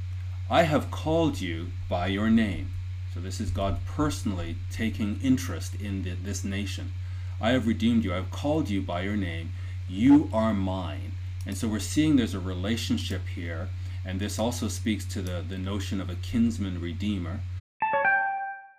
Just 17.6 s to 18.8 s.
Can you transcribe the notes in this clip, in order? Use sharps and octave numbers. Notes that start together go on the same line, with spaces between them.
A5
C#5
G5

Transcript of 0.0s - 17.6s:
I have called you by your name. So this is God personally taking interest in the, this nation. I have redeemed you. I have called you by your name you are mine. And so we're seeing there's a relationship here, and this also speaks to the, the notion of a kinsman redeemer.